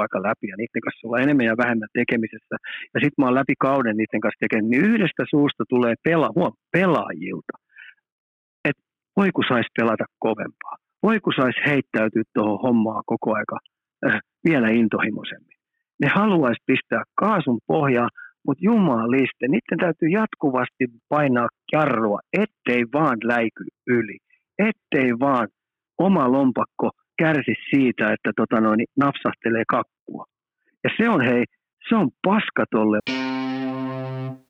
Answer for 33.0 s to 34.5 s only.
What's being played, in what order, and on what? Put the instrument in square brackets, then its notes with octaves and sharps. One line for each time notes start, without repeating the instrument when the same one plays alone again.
[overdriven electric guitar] C3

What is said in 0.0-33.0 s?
aika läpi ja niiden kanssa ollaan enemmän ja vähemmän tekemisessä. Ja sitten mä oon läpi kauden niiden kanssa tekemään, niin yhdestä suusta tulee pela, huom, pelaajilta, että voi kun saisi pelata kovempaa, voi kun saisi heittäytyä tuohon hommaa koko aika äh, vielä intohimoisemmin. Ne haluaisi pistää kaasun pohjaa, mutta jumaliste, niiden täytyy jatkuvasti painaa jarrua, ettei vaan läiky yli. Ettei vaan oma lompakko kärsi siitä, että tota noin, napsahtelee kakkua. Ja se on hei, se on paska tolle